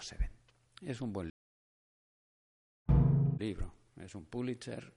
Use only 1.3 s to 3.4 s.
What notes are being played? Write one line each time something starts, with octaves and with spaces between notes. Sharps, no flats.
A#2 C#3 E3 F3 B3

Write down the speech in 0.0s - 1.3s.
se ven. Es un buen